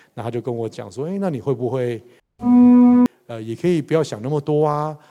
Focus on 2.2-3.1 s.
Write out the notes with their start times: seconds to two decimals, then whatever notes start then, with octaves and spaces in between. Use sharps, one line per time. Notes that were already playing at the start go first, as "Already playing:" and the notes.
2.43 B3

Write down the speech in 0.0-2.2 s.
那他就跟我讲说，诶，那你会不会